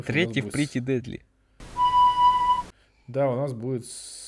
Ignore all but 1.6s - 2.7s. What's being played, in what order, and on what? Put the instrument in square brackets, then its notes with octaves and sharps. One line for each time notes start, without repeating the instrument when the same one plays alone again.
[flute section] B5